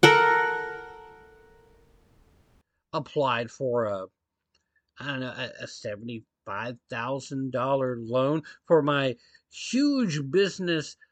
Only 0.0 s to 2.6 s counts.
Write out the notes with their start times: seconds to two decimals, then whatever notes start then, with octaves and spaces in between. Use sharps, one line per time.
0.03 A4 A#4 F#5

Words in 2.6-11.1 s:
applied for a I don't know a, a seventy five thousand dollar loan for my huge business